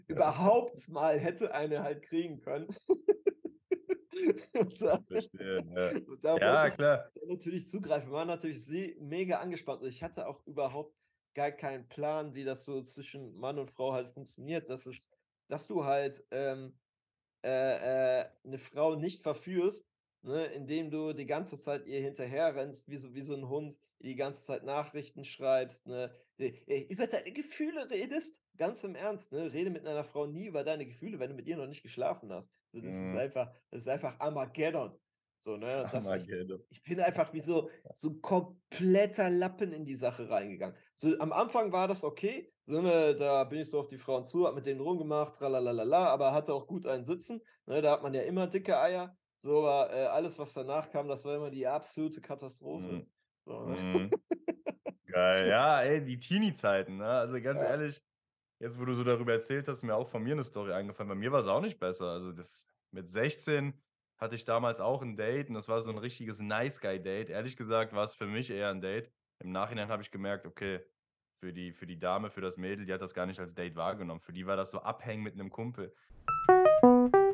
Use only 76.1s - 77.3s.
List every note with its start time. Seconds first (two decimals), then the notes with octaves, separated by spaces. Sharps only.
76.28 E6
76.49 F#4
76.65 D#5
76.83 B3
77.14 G4